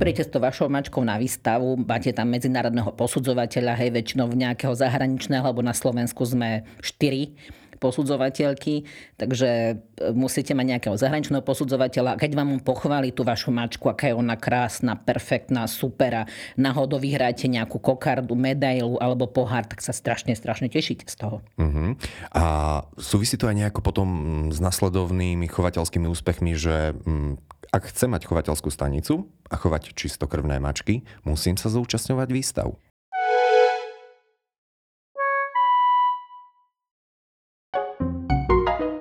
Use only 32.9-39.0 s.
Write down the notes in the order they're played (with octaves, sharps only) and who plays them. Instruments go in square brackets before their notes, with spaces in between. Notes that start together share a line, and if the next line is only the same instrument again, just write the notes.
[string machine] A4 B4 G#5 [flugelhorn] F#5
[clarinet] C#5
B5
[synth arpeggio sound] G#4 C#5 F#5
F2 C4
B1 C#3 F#5 C#7
A#1 F#2 F#4 A#4 C6 C#6
D#5 F5 G#5 A#5 B5 D#6
D#4 B4 D#5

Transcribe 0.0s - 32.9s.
príjete s tou vašou mačkou na výstavu, máte tam medzinárodného posudzovateľa, hej, väčšinou nejakého zahraničného, alebo na Slovensku sme štyri posudzovateľky, takže e, musíte mať nejakého zahraničného posudzovateľa. Keď vám pochváli tú vašu mačku, aká je ona krásna, perfektná, super a náhodou vyhráte nejakú kokardu, medailu alebo pohár, tak sa strašne, strašne tešíte z toho. Uh-huh. A súvisí to aj nejako potom s nasledovnými chovateľskými úspechmi, že ak chcem mať chovateľskú stanicu a chovať čistokrvné mačky, musím sa zúčastňovať výstav.